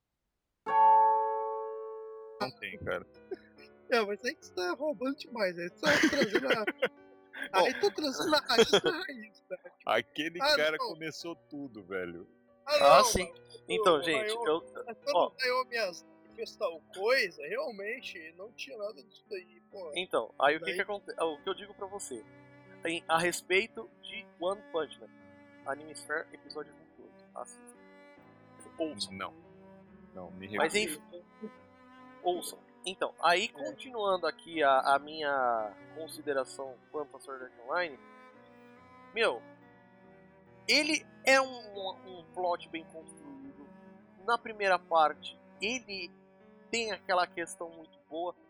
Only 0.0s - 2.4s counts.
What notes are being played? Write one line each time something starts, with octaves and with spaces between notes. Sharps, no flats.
A4 C#5 G5